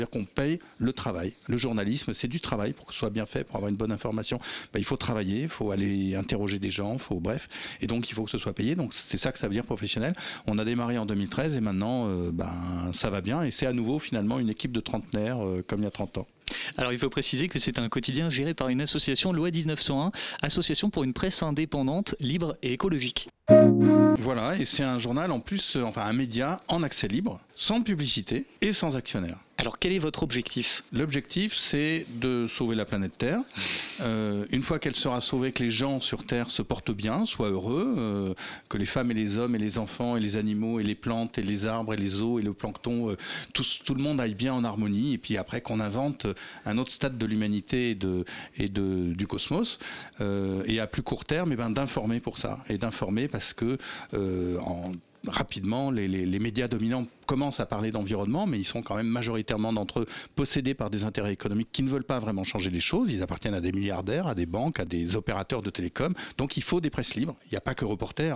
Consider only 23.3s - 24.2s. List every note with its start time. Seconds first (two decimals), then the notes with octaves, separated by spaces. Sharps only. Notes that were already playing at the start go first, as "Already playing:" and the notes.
23.49 A#2 G#3 C#4 F4 D#5
23.82 D#4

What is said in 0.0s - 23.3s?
dire qu'on paye le travail. Le journalisme, c'est du travail pour que ce soit bien fait, pour avoir une bonne information. Ben, il faut travailler, il faut aller interroger des gens, faut bref. Et donc il faut que ce soit payé. Donc c'est ça que ça veut dire professionnel. On a démarré en 2013 et maintenant, euh, ben ça va bien. Et c'est à nouveau finalement une équipe de trentenaires euh, comme il y a 30 ans. Alors il faut préciser que c'est un quotidien géré par une association loi 1901, association pour une presse indépendante, libre et écologique.